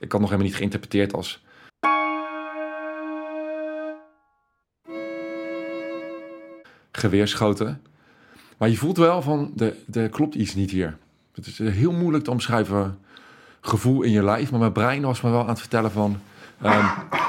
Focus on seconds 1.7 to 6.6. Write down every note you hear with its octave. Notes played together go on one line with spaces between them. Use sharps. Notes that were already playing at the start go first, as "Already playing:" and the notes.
D#4 F5 G#5 C#6
E4 C#5